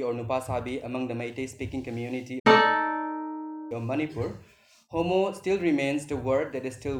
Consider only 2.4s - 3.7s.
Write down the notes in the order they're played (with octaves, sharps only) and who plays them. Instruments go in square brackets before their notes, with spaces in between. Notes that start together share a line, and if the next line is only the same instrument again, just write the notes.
[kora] D#4 A4 D5